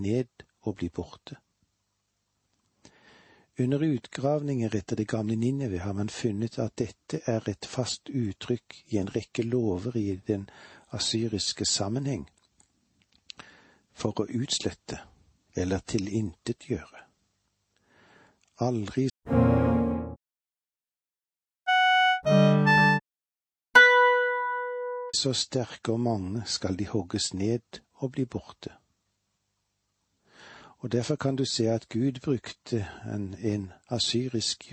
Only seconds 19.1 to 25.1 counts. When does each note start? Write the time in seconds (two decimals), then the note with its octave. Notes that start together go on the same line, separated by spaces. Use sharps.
19.28 E2 A#2 D3 A#3 C4 C#4
21.68 F#5
22.26 D3 G3 D#5
22.67 A5
23.75 B4